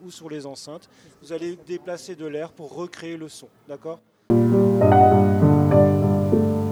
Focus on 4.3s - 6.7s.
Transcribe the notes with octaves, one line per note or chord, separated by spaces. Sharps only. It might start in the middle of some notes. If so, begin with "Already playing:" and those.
Already playing: A#2 G3 D5
G3
G2 D#5
F#5
D#5
G2
D3
G2 D5
G2
A3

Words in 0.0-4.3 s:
ou sur les enceintes, vous allez déplacer de l'air pour recréer le son. D'accord?